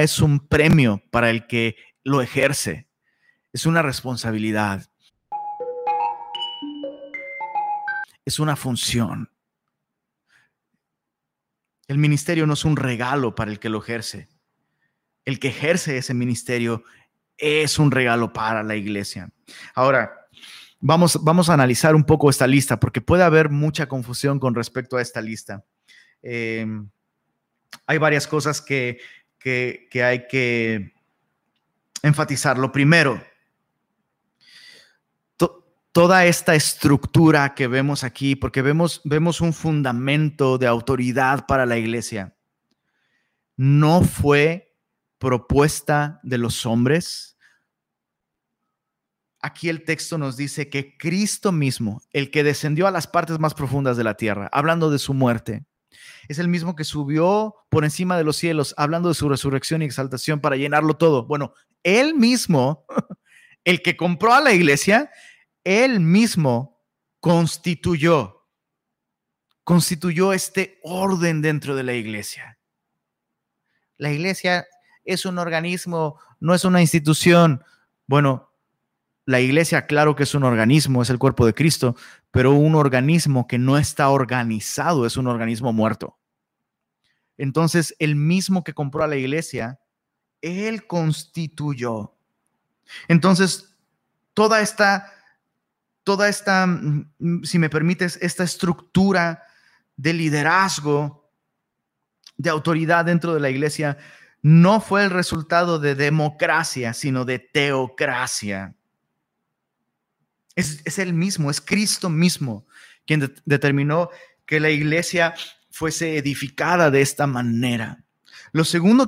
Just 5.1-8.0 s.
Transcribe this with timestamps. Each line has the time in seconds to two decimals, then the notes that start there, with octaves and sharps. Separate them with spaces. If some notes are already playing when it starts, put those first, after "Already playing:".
5.32 G#5
5.60 B4
5.87 G#5
6.00 A#5
6.35 F#7
6.62 D4
6.83 C#5
7.14 C7
7.41 A5
7.55 G#5
7.88 G6